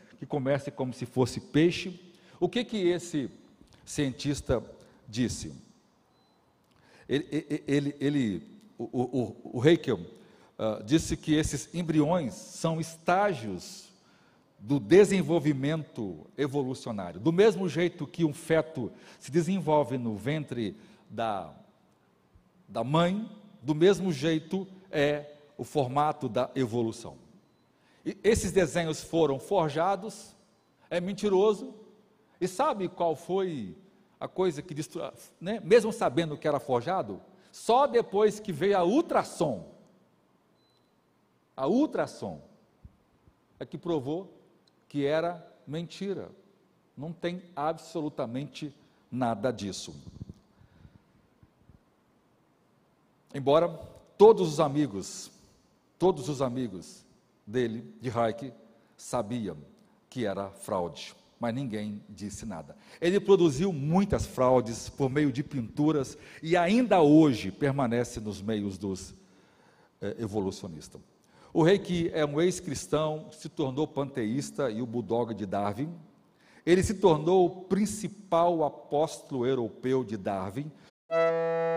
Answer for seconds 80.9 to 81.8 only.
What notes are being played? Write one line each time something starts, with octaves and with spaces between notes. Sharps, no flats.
E3 E5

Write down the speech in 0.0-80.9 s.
que começa como se fosse peixe. O que que esse cientista disse? Ele, ele, ele o, o, o uh, disse que esses embriões são estágios do desenvolvimento evolucionário. Do mesmo jeito que um feto se desenvolve no ventre da, da mãe, do mesmo jeito é o formato da evolução. E esses desenhos foram forjados, é mentiroso, e sabe qual foi a coisa que né? mesmo sabendo que era forjado? Só depois que veio a ultrassom, a ultrassom, é que provou que era mentira. Não tem absolutamente nada disso. Embora todos os amigos, todos os amigos dele, de Hayek, sabiam que era fraude, mas ninguém disse nada. Ele produziu muitas fraudes por meio de pinturas e ainda hoje permanece nos meios dos eh, evolucionistas. O rei, que é um ex-cristão, se tornou panteísta e o bulldog de Darwin. Ele se tornou o principal apóstolo europeu de Darwin,